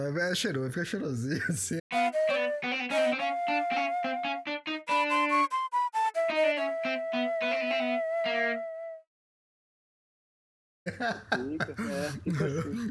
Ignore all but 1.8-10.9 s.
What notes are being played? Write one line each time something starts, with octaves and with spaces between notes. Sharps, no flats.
B3 F5
D#5
C4 C#5
B3 D5
B3
C4
B3
C#4 D#5
C4
B3
C4
C#4 F5
D4
C4
C#4
C4
C#4
D4
D#4
D4 B5
C6
C#6
C6
B5
A5
E5
D#4
D#5
D4
C#4 E5
C4
B3
B3
C4
B3
C4
B3
A#3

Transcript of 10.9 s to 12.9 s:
Fica, é, fica assim.